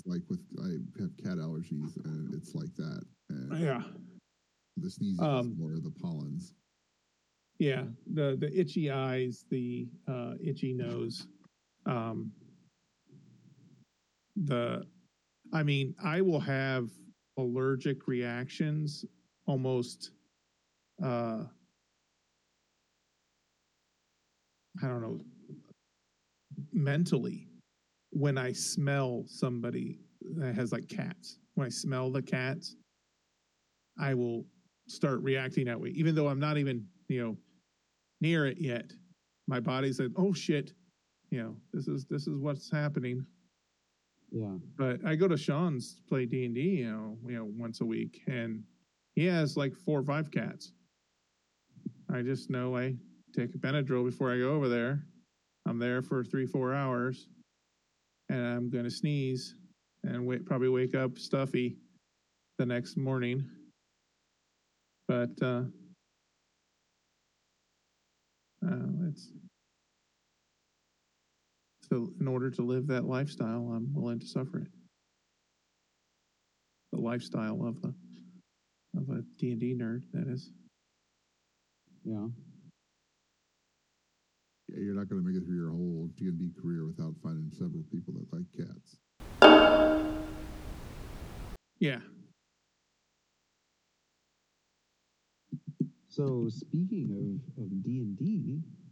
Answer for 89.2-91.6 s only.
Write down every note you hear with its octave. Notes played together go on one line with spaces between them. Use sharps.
D#4 F5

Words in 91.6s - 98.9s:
Yeah. So speaking of of D and D,